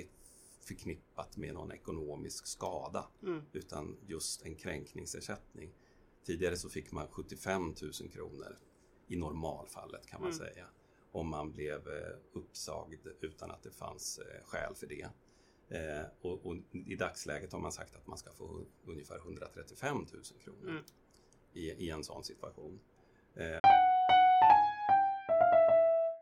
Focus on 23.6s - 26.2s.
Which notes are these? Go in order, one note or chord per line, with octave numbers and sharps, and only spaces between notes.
G5
F#5
F#5
A5
G#5
G5
E5
F5
E5
E5